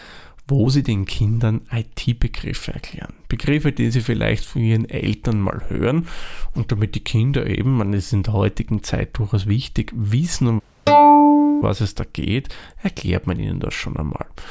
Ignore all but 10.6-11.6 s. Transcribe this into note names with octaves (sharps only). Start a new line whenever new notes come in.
D4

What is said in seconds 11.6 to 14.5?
was es da geht, erklärt man ihnen das schon einmal.